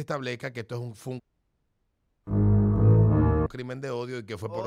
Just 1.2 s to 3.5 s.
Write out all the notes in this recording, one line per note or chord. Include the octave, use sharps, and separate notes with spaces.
G#1
A1
D#2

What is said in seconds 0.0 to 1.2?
establezca que esto es un, fue un